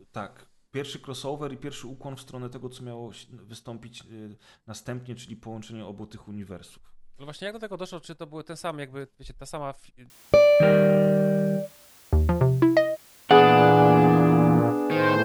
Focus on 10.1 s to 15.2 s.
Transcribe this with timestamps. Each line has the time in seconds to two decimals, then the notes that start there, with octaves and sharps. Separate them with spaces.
10.34 D5
10.60 D#3 G3 A#4
12.13 D#2
12.29 F3
12.41 C3
12.62 E4
12.77 D#5
13.31 E2 A#2 B3 D4 G#4 F#5
14.91 A2 D#3 C5